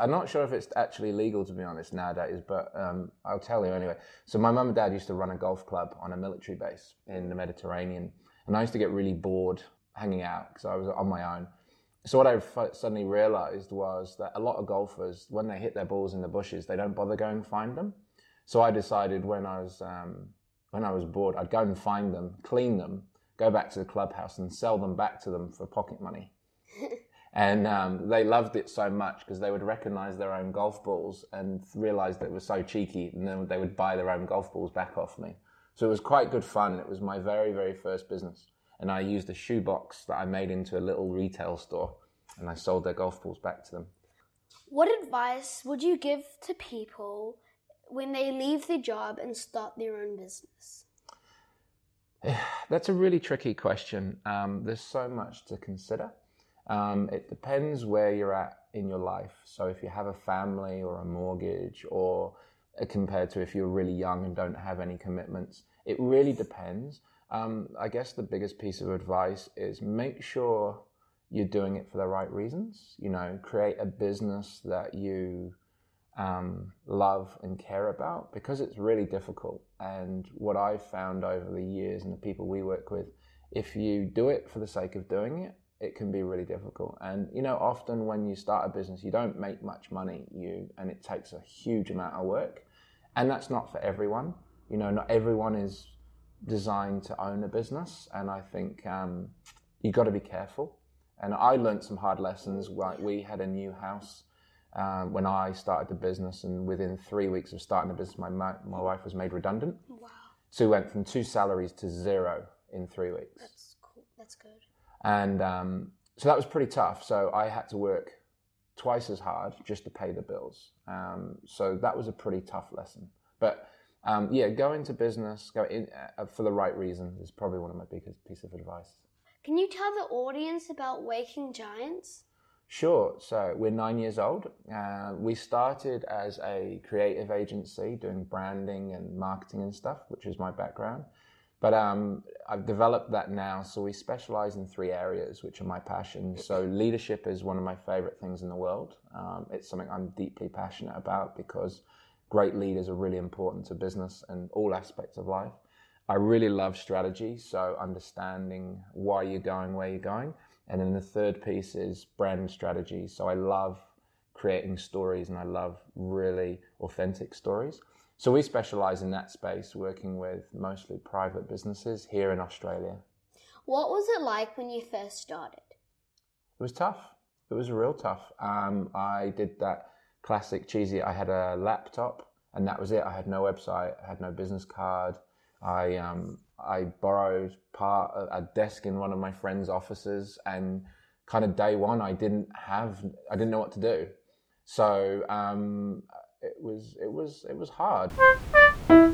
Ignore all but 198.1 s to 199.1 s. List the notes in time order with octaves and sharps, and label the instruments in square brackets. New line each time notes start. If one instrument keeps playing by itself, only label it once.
[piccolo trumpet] C5
D5
[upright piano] E4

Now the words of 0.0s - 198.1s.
I'm not sure if it's actually legal to be honest nowadays, but um, I'll tell you anyway. So my mum and dad used to run a golf club on a military base in the Mediterranean, and I used to get really bored hanging out because I was on my own. So what I suddenly realised was that a lot of golfers, when they hit their balls in the bushes, they don't bother going find them. So I decided when I was um, when I was bored, I'd go and find them, clean them, go back to the clubhouse, and sell them back to them for pocket money. And um, they loved it so much because they would recognize their own golf balls and realize that it was so cheeky. And then they would buy their own golf balls back off me. So it was quite good fun. It was my very, very first business. And I used a shoebox that I made into a little retail store and I sold their golf balls back to them. What advice would you give to people when they leave their job and start their own business? That's a really tricky question. Um, there's so much to consider. Um, it depends where you're at in your life. So if you have a family or a mortgage, or uh, compared to if you're really young and don't have any commitments, it really depends. Um, I guess the biggest piece of advice is make sure you're doing it for the right reasons. You know, create a business that you um, love and care about because it's really difficult. And what I've found over the years and the people we work with, if you do it for the sake of doing it, it can be really difficult. And you know, often when you start a business, you don't make much money, you and it takes a huge amount of work. And that's not for everyone. You know, not everyone is designed to own a business, and I think um, you got to be careful. And I learned some hard lessons. Like we had a new house um, when I started the business, and within three weeks of starting the business, my my wife was made redundant. Wow! So we went from two salaries to zero in three weeks. That's cool. That's good. And um, so that was pretty tough. So I had to work twice as hard just to pay the bills. Um, so that was a pretty tough lesson. But um, yeah, go into business, go in uh, for the right reasons is probably one of my biggest piece of advice. Can you tell the audience about Waking Giants? Sure. So we're nine years old. Uh, we started as a creative agency doing branding and marketing and stuff, which is my background. But um, I've developed that now. So we specialize in three areas, which are my passions. So leadership is one of my favorite things in the world. Um, it's something I'm deeply passionate about because great leaders are really important to business and all aspects of life. I really love strategy. So understanding why you're going, where you're going. And then the third piece is brand strategy. So I love creating stories and I love really authentic stories. So we specialize in that space, working with mostly private businesses here in Australia. What was it like when you first started? It was tough. It was real tough. Um, I did that classic cheesy. I had a laptop and that was it. I had no website. I had no business card. I um, I borrowed part a desk in one of my friend's offices, and kind of day one, I didn't have, I didn't know what to do. So um, it was it was it was hard.